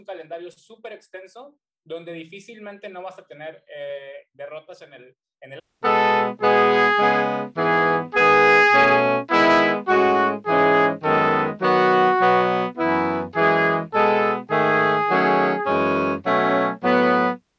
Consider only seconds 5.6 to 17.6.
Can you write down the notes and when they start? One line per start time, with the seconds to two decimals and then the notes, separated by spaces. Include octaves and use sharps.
5.83 B2 G#3 B3 A4
6.41 B2 G#3 B3 G#4
6.99 C#3 G#3 B3
7.57 G#2 E3 B3 G#4
8.14 D#3 G#3 B3 G#4
8.72 B2 A3 C#4
9.30 D#3 G#3 B3 E4
9.88 A2 G#3 C#4 F#4
10.46 G#2 E3 G#3 C#4 G#4
11.03 F#2 D#3 G#3 B3 A4
11.62 D#3 F#3 B3 F#4
12.19 B2 F#3 B3
12.77 F#2 E3 B3 E4
13.36 F#2 E3 G#3 G#4
13.93 B2 G#3 B3 A4
14.51 G#2 D#3 A3 G#4
15.09 D#3 F#3 A3 C#4
15.66 F#2 E3 G#3 C#4
16.25 B2 F#3 A3 C#4
16.83 A2 F#3 B3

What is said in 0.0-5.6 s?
calendario súper extenso, donde difícilmente no vas a tener eh, derrotas en el, en el